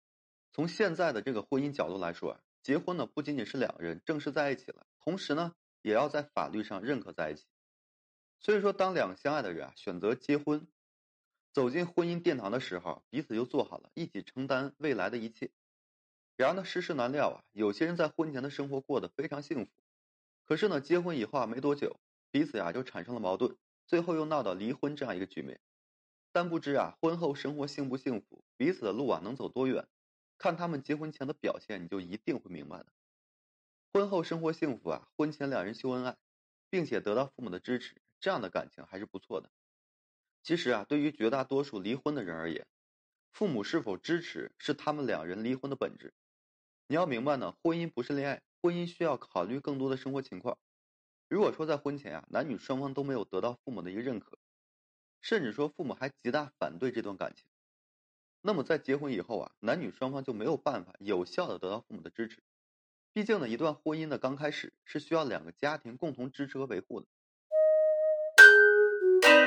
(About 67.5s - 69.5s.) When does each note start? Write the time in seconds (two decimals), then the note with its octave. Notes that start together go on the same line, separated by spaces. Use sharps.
67.51 D#5
68.38 G#4 F#6 G6
69.00 F#4
69.22 C4 D#4 B4 D5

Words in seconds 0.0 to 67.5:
从现在的这个婚姻角度来说啊，结婚呢不仅仅是两人正式在一起了，同时呢，也要在法律上认可在一起。所以说，当两相爱的人啊选择结婚。走进婚姻殿堂的时候，彼此就做好了一起承担未来的一切。然而呢，世事难料啊，有些人在婚前的生活过得非常幸福，可是呢，结婚以后啊没多久，彼此呀就产生了矛盾，最后又闹到离婚这样一个局面。但不知啊，婚后生活幸不幸福，彼此的路啊能走多远，看他们结婚前的表现，你就一定会明白的。婚后生活幸福啊，婚前两人秀恩爱，并且得到父母的支持，这样的感情还是不错的。其实啊，对于绝大多数离婚的人而言，父母是否支持是他们两人离婚的本质。你要明白呢，婚姻不是恋爱，婚姻需要考虑更多的生活情况。如果说在婚前啊，男女双方都没有得到父母的一个认可，甚至说父母还极大反对这段感情，那么在结婚以后啊，男女双方就没有办法有效的得到父母的支持。毕竟呢，一段婚姻的刚开始是需要两个家庭共同支持和维护的。